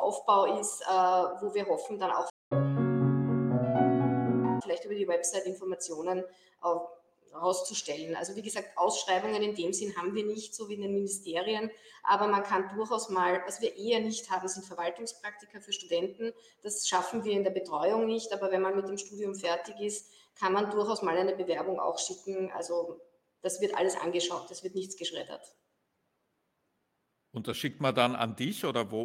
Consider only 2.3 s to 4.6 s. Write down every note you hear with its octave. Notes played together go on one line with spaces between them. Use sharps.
C#3 C#5
F#3 A#3
C#3
F#3 A#3
B2 D#5
E5
F#3 A#3 C#4 F#5
B2 G#5
F#3 A#3 C#4
A#5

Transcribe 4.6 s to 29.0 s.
vielleicht über die Website Informationen auf, herauszustellen. Also wie gesagt, Ausschreibungen in dem Sinn haben wir nicht, so wie in den Ministerien, aber man kann durchaus mal, was wir eher nicht haben, sind Verwaltungspraktika für Studenten. Das schaffen wir in der Betreuung nicht, aber wenn man mit dem Studium fertig ist, kann man durchaus mal eine Bewerbung auch schicken. Also das wird alles angeschaut, das wird nichts geschreddert. Und das schickt man dann an dich oder wo?